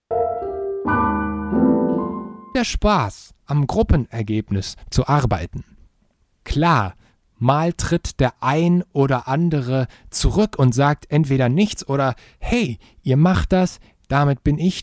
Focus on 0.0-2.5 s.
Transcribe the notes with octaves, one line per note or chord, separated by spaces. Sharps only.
A#4 E5 F5
G4
D#2 G#2 A5 B5 D6 F#6
E3 F3 G3 A3 B3 C4
C6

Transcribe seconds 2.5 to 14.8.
der Spaß, am Gruppenergebnis zu arbeiten. Klar, mal tritt der ein oder andere zurück und sagt entweder nichts oder hey, ihr macht das, damit bin ich